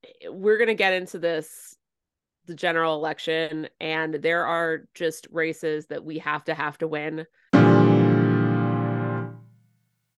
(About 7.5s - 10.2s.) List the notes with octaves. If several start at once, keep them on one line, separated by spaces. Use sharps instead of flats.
A#2 D3 E3 F3 G3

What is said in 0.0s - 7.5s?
we're going to get into this the general election and there are just races that we have to have to win